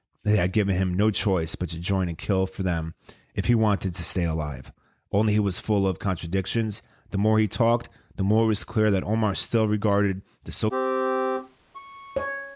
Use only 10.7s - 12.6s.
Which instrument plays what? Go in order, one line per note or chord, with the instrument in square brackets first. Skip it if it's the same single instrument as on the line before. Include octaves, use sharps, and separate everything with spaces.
[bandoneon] C4 G4
C#6
[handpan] C#5